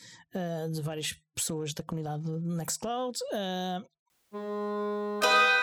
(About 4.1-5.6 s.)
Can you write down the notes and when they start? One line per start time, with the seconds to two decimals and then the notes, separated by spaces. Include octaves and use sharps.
4.33 G#3
5.22 B4 D#5 G5 D#6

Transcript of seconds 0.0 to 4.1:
uh, de várias pessoas da comunidade do Nextcloud uh,